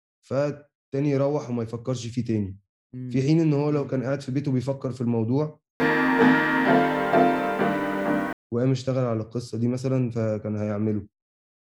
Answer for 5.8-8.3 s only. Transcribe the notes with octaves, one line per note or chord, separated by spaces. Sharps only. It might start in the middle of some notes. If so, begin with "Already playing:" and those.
Already playing: F2 D#3 A#3
F2 D#3 A#3
D#3 G3 C4 F4 A4
D#3 G3 C4 F4 A4
G2 D#3 G3 D4
G2 D#3 G3 D4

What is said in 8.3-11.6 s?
وقام اشتغل على القصة دي مثلا فكان هيعمله.